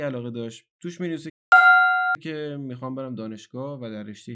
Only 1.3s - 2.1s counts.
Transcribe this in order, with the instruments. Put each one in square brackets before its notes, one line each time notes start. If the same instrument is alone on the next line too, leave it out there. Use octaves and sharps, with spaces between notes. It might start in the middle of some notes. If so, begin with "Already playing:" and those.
[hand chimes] F#5 F6